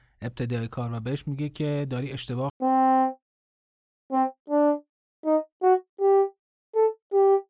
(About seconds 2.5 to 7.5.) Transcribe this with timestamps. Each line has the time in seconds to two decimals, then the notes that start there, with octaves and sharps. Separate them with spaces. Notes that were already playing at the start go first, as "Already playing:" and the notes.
2.62 C4
4.12 C4
4.50 D4
5.25 D#4
5.62 F#4
6.00 G4
6.75 A4
7.13 G4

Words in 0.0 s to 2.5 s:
ابتدای کار و بهش میگه که داری اشتباه